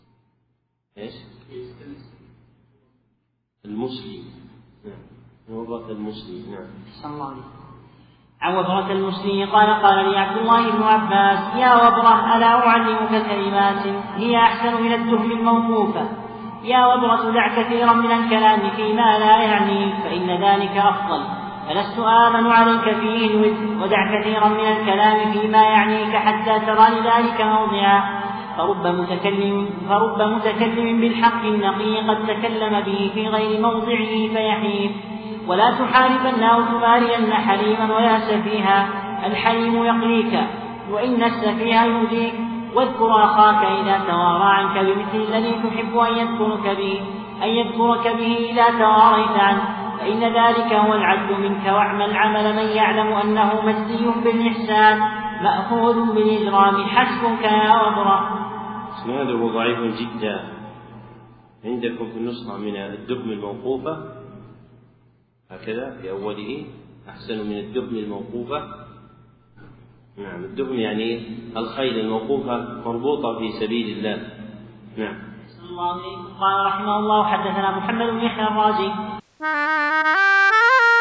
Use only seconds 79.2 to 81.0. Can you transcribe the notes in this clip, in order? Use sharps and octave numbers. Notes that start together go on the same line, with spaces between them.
D#4
D4
D#4
D4
D#4
D#4
G4
A4
A#4
C5
A#4